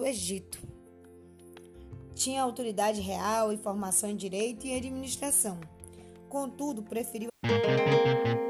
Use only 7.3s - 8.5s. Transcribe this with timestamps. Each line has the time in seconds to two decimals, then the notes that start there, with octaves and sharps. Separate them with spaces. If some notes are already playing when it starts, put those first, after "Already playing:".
7.44 A#2
7.49 G#2 A#3
7.63 G#3
7.69 C3
7.77 C4
7.87 C#3
7.92 A#3
8.05 C3
8.25 A#2